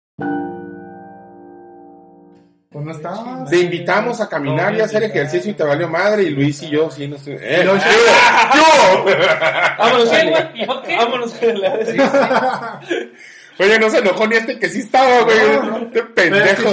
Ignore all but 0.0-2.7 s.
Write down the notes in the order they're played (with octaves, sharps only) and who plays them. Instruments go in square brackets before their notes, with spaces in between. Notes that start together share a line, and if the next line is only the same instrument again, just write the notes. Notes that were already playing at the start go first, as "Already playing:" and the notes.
[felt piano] A#1 G2 F3 A#4 G5 F#6